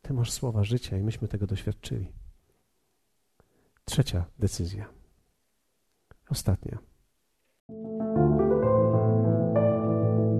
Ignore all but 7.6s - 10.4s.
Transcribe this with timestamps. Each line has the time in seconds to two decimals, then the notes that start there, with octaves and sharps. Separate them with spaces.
7.69 A3
7.84 A3
8.00 A3
8.15 D2 F4
8.31 A3
8.39 G4
8.47 A3 B4
8.62 A2 C5
8.78 E3
8.93 A2
9.09 B3
9.25 E3
9.40 A2
9.56 E3 D5
9.71 A2
9.87 E3
10.02 A2
10.18 E3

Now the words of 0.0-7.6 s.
Ty masz słowa życia i myśmy tego doświadczyli. Trzecia decyzja. Ostatnia.